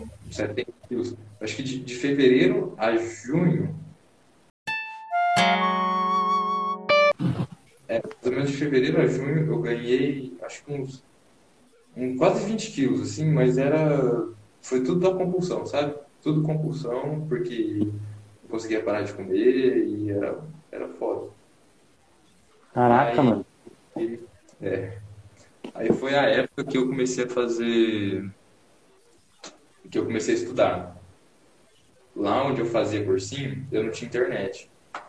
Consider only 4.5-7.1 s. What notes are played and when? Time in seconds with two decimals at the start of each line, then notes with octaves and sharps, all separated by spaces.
4.67 A5
5.12 F5
5.37 F#3 G#3
5.60 C#6
6.90 D5